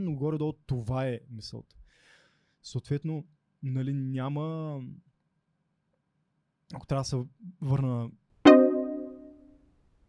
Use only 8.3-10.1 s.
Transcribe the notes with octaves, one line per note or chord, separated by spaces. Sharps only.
C4 D4 F#4 C5 D#5